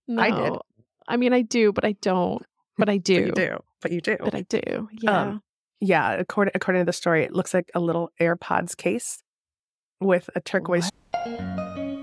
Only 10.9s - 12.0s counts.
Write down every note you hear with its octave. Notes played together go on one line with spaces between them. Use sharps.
F5
A#3
F#2
D#5
C#4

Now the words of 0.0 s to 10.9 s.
I did. I mean, I do, but I don't. But I do. you do, but you do. But I do. Yeah. Um, yeah, according according to the story, it looks like a little AirPods case with a turquoise What?